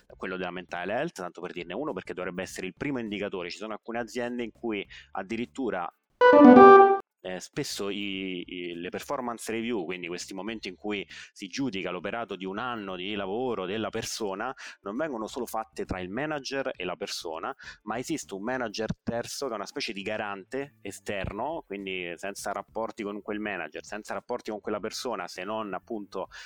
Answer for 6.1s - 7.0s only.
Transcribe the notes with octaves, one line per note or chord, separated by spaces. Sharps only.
B4
D4
B3
G4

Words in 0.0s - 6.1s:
quello della mental health, tanto per dirne uno, perché dovrebbe essere il primo indicatore. Ci sono alcune aziende in cui addirittura